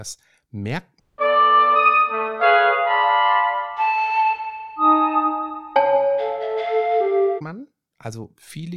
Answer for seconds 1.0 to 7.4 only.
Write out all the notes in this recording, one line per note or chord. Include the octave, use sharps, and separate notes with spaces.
B3 A4 D5
D#6
A3
G#4 B4 C#5 F5
D5 F5 A5 B5 C6
A5
D#4 G#5 A5 D#6
C#5 G#5 A5
A4 F5
E5
F5
G4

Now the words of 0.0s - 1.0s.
das merkt